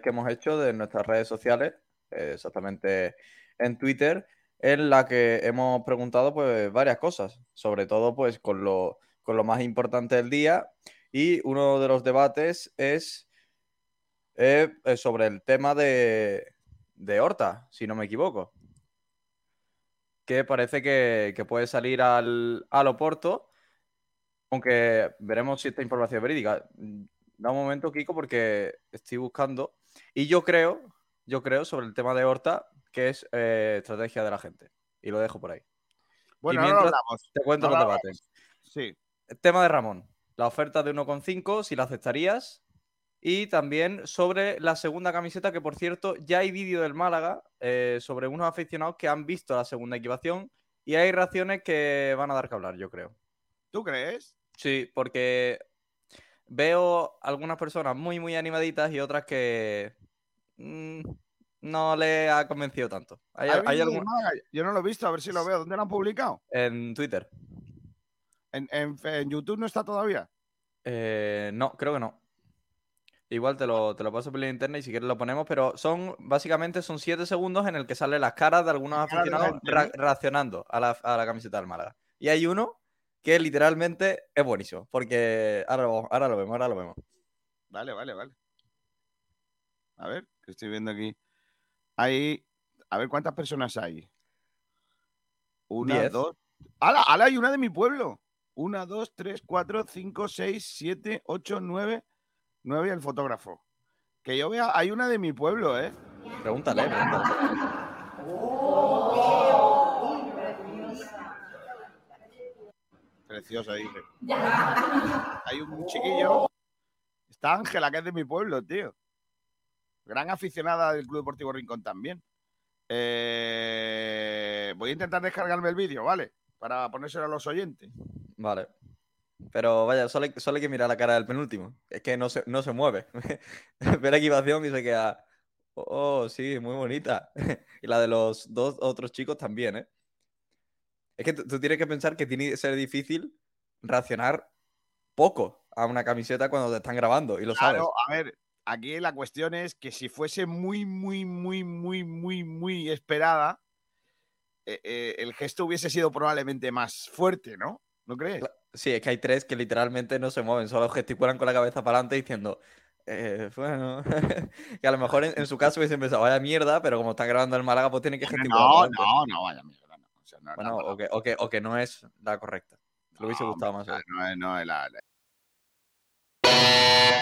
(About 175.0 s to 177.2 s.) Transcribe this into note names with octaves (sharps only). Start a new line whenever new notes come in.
B4 D#5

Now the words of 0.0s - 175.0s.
que hemos hecho de nuestras redes sociales, eh, exactamente en Twitter, en la que hemos preguntado pues varias cosas, sobre todo pues con lo, con lo más importante del día. Y uno de los debates es eh, sobre el tema de, de Horta, si no me equivoco que parece que, puede salir al, Oporto, aunque veremos si esta información es verídica. Da un momento, Kiko, porque estoy buscando. Y yo creo, yo creo sobre el tema de Horta, que es eh, estrategia de la gente. Y lo dejo por ahí. Bueno, hablamos. Te cuento los debates. Sí. El tema de Ramón. La oferta de 1,5, si la aceptarías. Y también sobre la segunda camiseta, que por cierto, ya hay vídeo del Málaga eh, sobre unos aficionados que han visto la segunda equipación y hay reacciones que van a dar que hablar, yo creo. ¿Tú crees? Sí, porque veo algunas personas muy, muy animaditas y otras que mm, no le ha convencido tanto. Yo no lo he visto, a ver si lo veo. ¿Dónde lo han publicado? En Twitter. ¿En, YouTube no está todavía? Eh, no, creo que no. Igual te lo, te lo paso por la internet y si quieres lo ponemos, pero son básicamente son siete segundos en el que salen las caras de algunos aficionados reaccionando a la, a la, camiseta del Málaga. Y hay uno que literalmente es buenísimo, porque ahora lo, ahora lo vemos, ahora lo vemos. Vale, vale, vale. A ver, que estoy viendo aquí. Hay, a ver cuántas personas hay. Una, dos. ¡Hala! ¡Hala! Hay una de mi pueblo. Una, dos, tres, cuatro, cinco, seis, siete, ocho, nueve. 9 y el fotógrafo. Que yo vea, hay una de mi pueblo, ¿eh? Pregúntale, pregúntale. Preciosa, dice. Hay un chiquillo. Está Ángela, que es de mi pueblo, tío. Gran aficionada del Club Deportivo Rincón también. Eh, voy a intentar descargarme el vídeo, ¿vale? Para ponérselo a los oyentes. Vale. Pero vaya, solo hay, solo que mirar la cara del penúltimo. Es que no se, no se mueve. Ve la equipación y se queda. Oh, sí, muy bonita. y la de los dos otros chicos también, ¿eh? Es que tú tienes que pensar que tiene que ser difícil reaccionar poco a una camiseta cuando te están grabando y lo sabes. a ver, aquí la cuestión es que si fuese muy, muy, muy, muy, muy, muy esperada, eh, eh, el gesto hubiese sido probablemente más fuerte, ¿no? ¿No crees? Sí, es que hay tres que literalmente no se mueven, solo gesticulan con la cabeza para adelante diciendo, eh, bueno, que a lo mejor en, su caso hubiesen pensado, vaya mierda, pero como está grabando el Málaga, pues tiene que gesticular. No, no, no, vaya mierda. No. bueno, o, que, o, que, o, que, no es la correcta. Le hubiese gustado más. Ah, no, no, la- la-